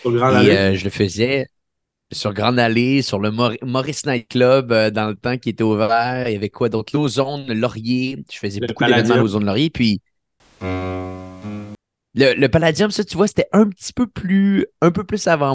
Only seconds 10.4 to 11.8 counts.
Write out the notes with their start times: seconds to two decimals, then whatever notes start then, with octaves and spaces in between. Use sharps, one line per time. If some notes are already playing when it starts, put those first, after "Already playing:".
10.61 F#2
11.42 G#2